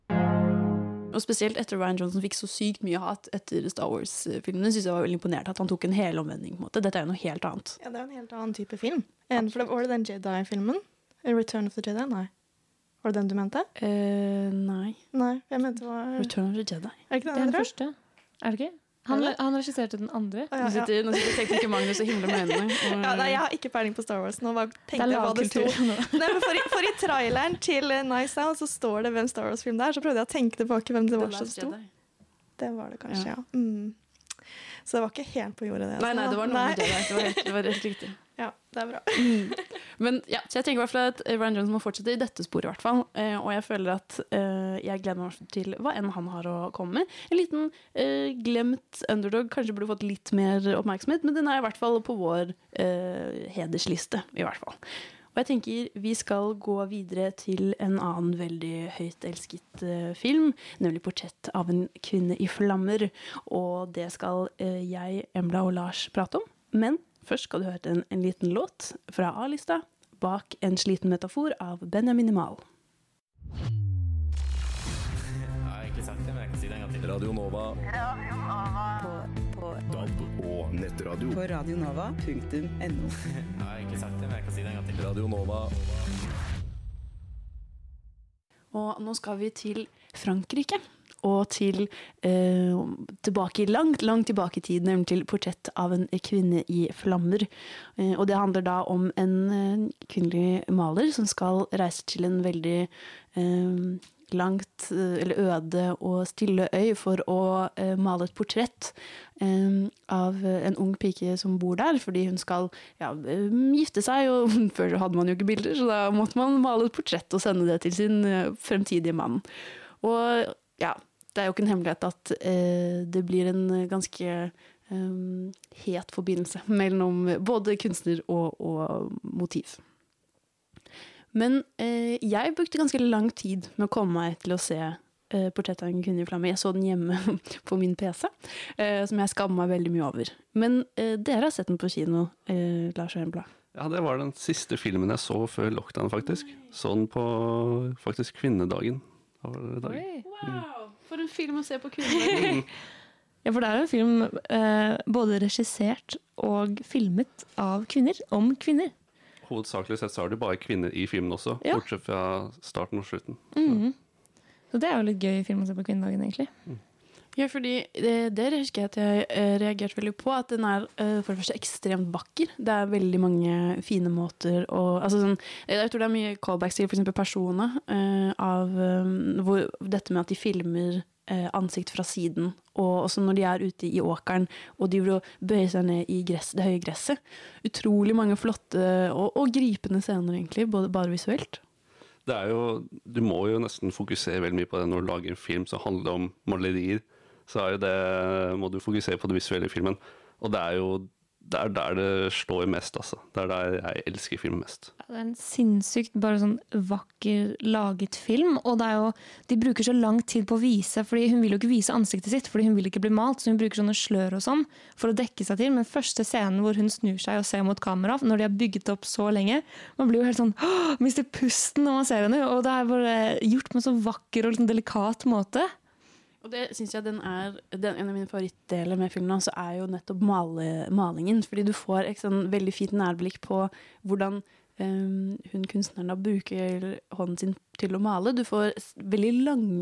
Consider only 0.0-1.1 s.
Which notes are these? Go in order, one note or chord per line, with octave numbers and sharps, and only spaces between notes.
G#2 F3 G#3